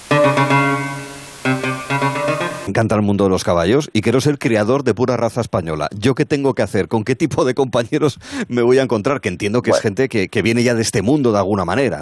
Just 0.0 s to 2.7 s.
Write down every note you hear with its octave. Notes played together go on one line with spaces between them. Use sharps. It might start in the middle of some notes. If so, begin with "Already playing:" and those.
D3
C#3
C#3
C#3
C3
C3
C#3
C#3
D3
D#3
F3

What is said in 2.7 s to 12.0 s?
encanta el mundo de los caballos y quiero ser criador de pura raza española. ¿Yo qué tengo que hacer? ¿Con qué tipo de compañeros me voy a encontrar? Que entiendo que es gente que, que viene ya de este mundo de alguna manera,